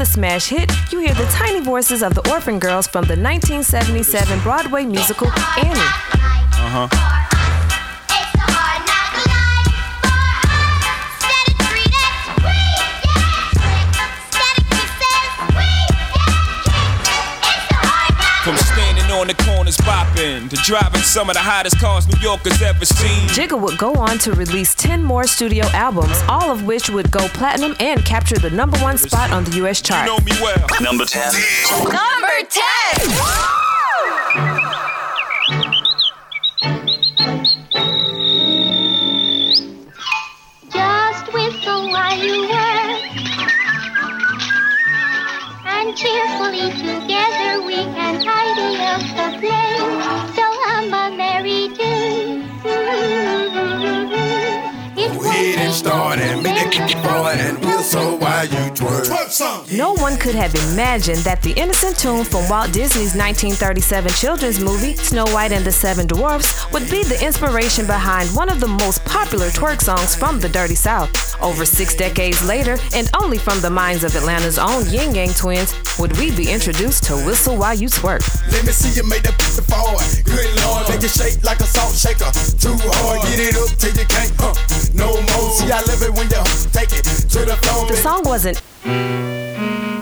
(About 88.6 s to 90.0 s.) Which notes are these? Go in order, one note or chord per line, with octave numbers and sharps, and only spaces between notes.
B2 G4
D5
G#3 A#3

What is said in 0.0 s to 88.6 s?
the smash hit, you hear the tiny voices of the orphan girls from the 1977 Broadway musical Annie. Uh huh. Bopping to driving some of the hottest cars New Yorkers ever seen. Jigga would go on to release 10 more studio albums, all of which would go platinum and capture the number one spot on the US chart. You know me well. Number 10. Number 10. Just whistle while you work. And cheerfully together we can tidy up the place. So hum a merry tune. It's Go ahead and start and make kick forward and whistle while you twerk. No one could have imagined that the innocent tune from Walt Disney's 1937 children's movie, Snow White and the Seven Dwarfs, would be the inspiration behind one of the most popular twerk songs from the Dirty South. Over six decades later, and only from the minds of Atlanta's own Ying Yang twins, would we be introduced to Whistle While You Twerk. Let me see you make that pussy forward. Good lord, make it shake like a salt shaker. Too hard, get it up till you can't. No more. See, I love it when you take it to the floor. The song was an